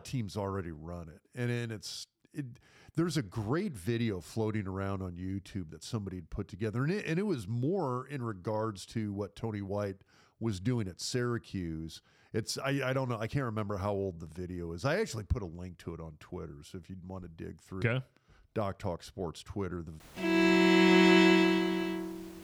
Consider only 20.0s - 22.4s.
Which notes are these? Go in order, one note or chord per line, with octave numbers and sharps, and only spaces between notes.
F#3 E4